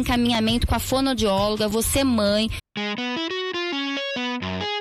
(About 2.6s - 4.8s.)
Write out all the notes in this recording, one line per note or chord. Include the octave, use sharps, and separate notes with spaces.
G#3
B3
E4
F#4
F4
C#4
C#5
B3
F#2
G#4